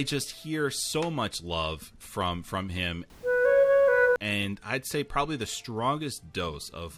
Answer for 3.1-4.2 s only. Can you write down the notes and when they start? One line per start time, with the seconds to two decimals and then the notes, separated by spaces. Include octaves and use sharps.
3.24 B4
3.45 C#5
3.67 C#5
3.88 B4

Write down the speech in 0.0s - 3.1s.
just hear so much love from from him,